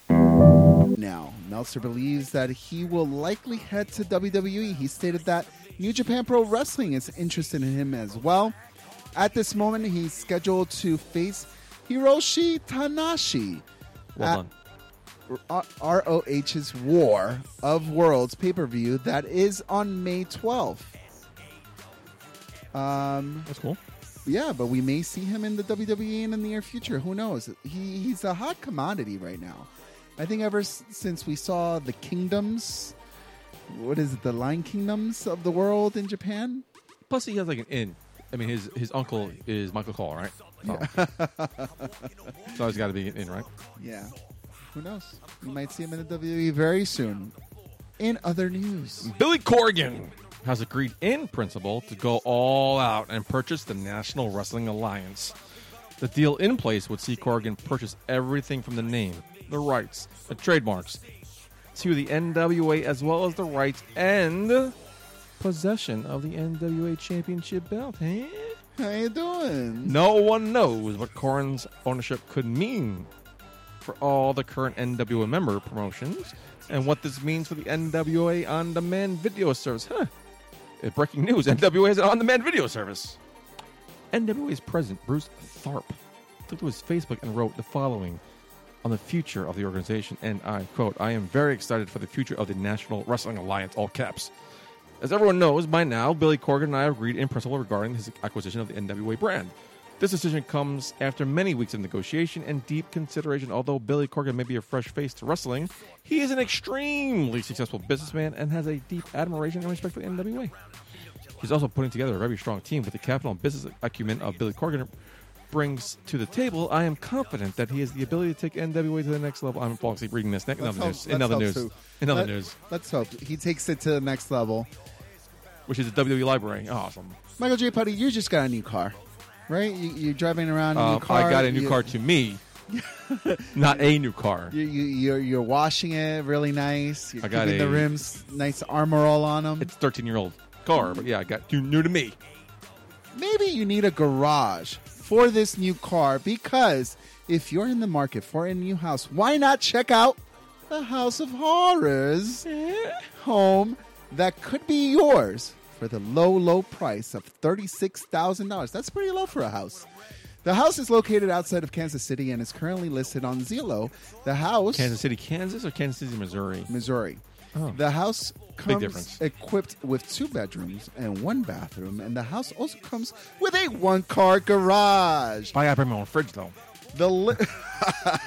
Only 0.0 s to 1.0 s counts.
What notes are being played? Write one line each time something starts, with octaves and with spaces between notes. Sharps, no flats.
E2 G3 B3
F#2 D#3 D5